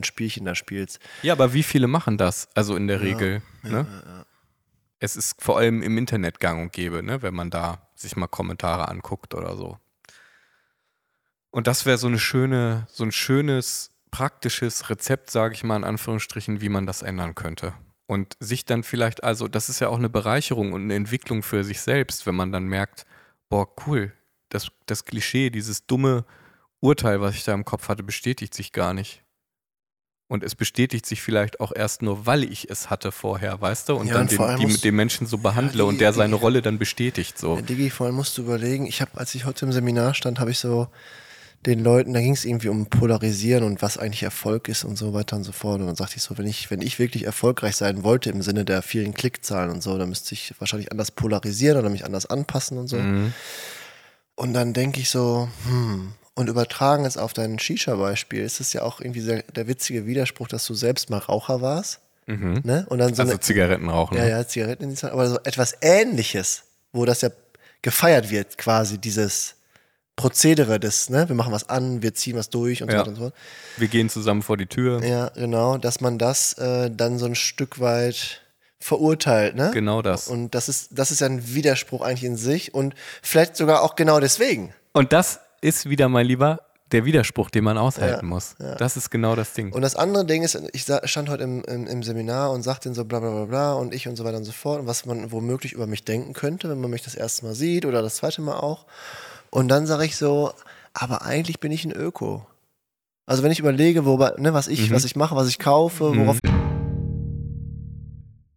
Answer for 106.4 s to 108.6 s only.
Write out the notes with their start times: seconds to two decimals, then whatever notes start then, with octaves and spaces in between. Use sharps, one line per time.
106.44 D1 G#1 F#2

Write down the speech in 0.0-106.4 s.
Spielchen da spielst. Ja, aber wie viele machen das? Also in der Regel. ne? Es ist vor allem im Internet gang und gäbe, ne, wenn man da sich mal Kommentare anguckt oder so. Und das wäre so eine schöne, so ein schönes, praktisches Rezept, sage ich mal in Anführungsstrichen, wie man das ändern könnte. Und sich dann vielleicht, also das ist ja auch eine Bereicherung und eine Entwicklung für sich selbst, wenn man dann merkt, boah, cool, das, das Klischee, dieses dumme Urteil, was ich da im Kopf hatte, bestätigt sich gar nicht. Und es bestätigt sich vielleicht auch erst nur, weil ich es hatte vorher, weißt du? Und Ja, dann und den, die musst- mit dem Menschen so behandle die- und der seine Rolle dann bestätigt. So. Ja, Digi, vor allem musst du überlegen, ich habe, als ich heute im Seminar stand, habe ich so den Leuten, da ging es irgendwie um Polarisieren und was eigentlich Erfolg ist und so weiter und so fort. Und dann sagte ich so, wenn ich, wenn ich wirklich erfolgreich sein wollte im Sinne der vielen Klickzahlen und so, dann müsste ich wahrscheinlich anders polarisieren oder mich anders anpassen und so. Mhm. Und dann denke ich so, hm, und übertragen es auf dein Shisha-Beispiel, ist es ja auch irgendwie sehr, der witzige Widerspruch, dass du selbst mal Raucher warst. Ne? Und dann so Also eine, Zigaretten rauchen. ja, ne? ja, Zigaretten in die Zeit, aber so etwas Ähnliches, wo das ja gefeiert wird, quasi dieses Prozedere des, ne, wir machen was an, wir ziehen was durch und so Ja. weiter und so fort. Wir gehen zusammen vor die Tür. Ja, genau, dass man das äh, dann so ein Stück weit verurteilt, ne? Genau das. Und das ist, das ist ja ein Widerspruch eigentlich in sich und vielleicht sogar auch genau deswegen. Und das ist wieder, mein Lieber, der Widerspruch, den man aushalten Ja, muss. Das ist genau das Ding. Und das andere Ding ist, ich stand heute im, im, im Seminar und sagte so bla bla bla bla und ich und so weiter und so fort und was man womöglich über mich denken könnte, wenn man mich das erste Mal sieht oder das zweite Mal auch. Und dann sage ich so, aber eigentlich bin ich ein Öko. Also wenn ich überlege, wobei, ne, was ich, was ich mache, was ich kaufe, worauf